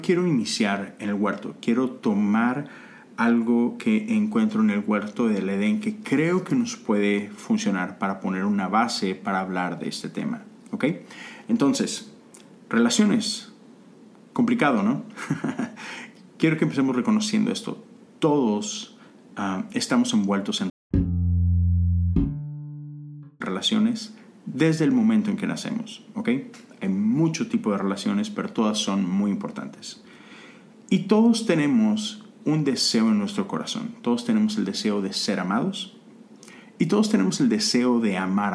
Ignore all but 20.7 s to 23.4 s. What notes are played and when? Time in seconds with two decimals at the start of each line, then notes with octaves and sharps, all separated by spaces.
20.94 F2
22.16 D3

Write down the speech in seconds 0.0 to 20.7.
quiero iniciar en el huerto, quiero tomar algo que encuentro en el huerto del Edén que creo que nos puede funcionar para poner una base para hablar de este tema. ¿Ok? Entonces, relaciones. Complicado, ¿no? quiero que empecemos reconociendo esto todos ah, estamos envueltos en